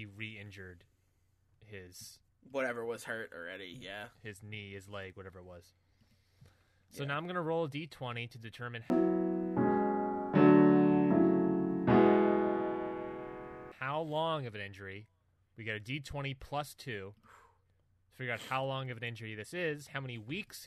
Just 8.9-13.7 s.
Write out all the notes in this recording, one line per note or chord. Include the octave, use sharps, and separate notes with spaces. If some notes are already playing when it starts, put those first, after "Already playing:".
Already playing: F#3 B3 E4
B2 G#3 C#4
D3 F#3 A3
C#3 F#3 A3 E4
B2 G#3 B3 E4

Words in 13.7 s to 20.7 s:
how long of an injury. We get a d20 plus two. To figure out how long of an injury this is, how many weeks